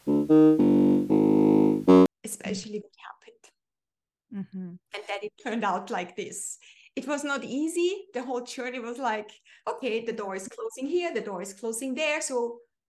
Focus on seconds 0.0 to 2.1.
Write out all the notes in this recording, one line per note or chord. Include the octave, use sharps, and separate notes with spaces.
D2
D#3
G1
G#1
F#2